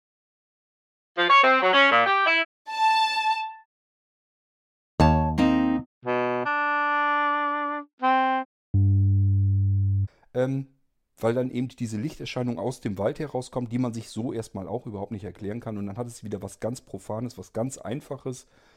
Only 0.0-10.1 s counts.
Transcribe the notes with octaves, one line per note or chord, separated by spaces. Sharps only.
F3
C#5
C4
F#3
C#4
A#2
G4
E4
A5
D#2 C#5 A5
A#3 C4 D#4
B2
D4
C4
G2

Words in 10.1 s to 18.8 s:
ähm, weil dann eben diese Lichterscheinung aus dem Wald herauskommt, die man sich so erstmal auch überhaupt nicht erklären kann. Und dann hat es wieder was ganz Profanes, was ganz Einfaches,